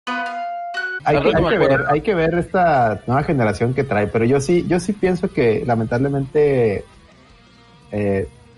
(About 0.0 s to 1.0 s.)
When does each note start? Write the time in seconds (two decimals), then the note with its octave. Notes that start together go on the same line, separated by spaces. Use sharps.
0.07 B3 F4 B4
0.26 F5
0.74 F#4 F#6